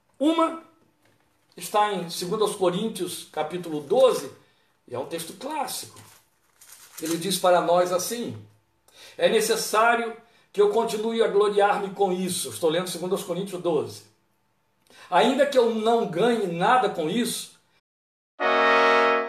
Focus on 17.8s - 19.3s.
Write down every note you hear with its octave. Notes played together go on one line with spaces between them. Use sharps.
A#3 C#4 F#4 A#4 D#5 E5